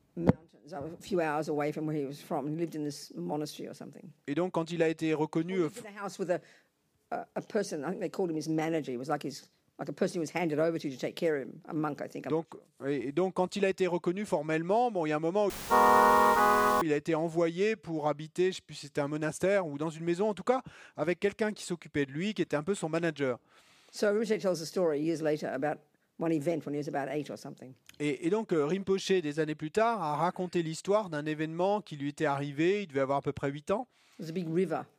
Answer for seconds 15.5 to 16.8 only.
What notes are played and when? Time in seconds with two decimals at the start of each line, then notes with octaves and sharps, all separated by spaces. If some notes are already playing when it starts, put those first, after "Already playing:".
15.70 G#3 B3 F#4 A#4
16.35 G#3 B3 F#4 G#4 B4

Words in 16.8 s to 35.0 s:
il a été envoyé pour habiter, je sais plus si c'était un monastère ou dans une maison, en tout cas, avec quelqu'un qui s'occupait de lui, qui était un peu son manager. So Rinpoche tells a story years later about one event when he was about eight or something. Et, et donc, euh, Rinpoche, des années plus tard, a raconté l'histoire d'un événement qui lui était arrivé, il devait avoir à peu près 8 ans, It was a big river,